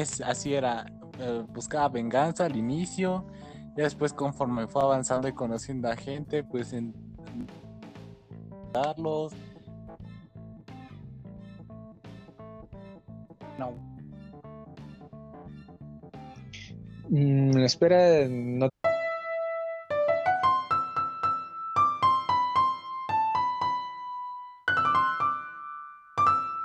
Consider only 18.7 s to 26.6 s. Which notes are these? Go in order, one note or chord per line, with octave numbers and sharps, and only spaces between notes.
E5
D5
E5
F#5
C6
E6
E6
E6
D6
C6
B5
C6
A5
B5
B5
F#6
E6
D6
C6
D6
D6
E6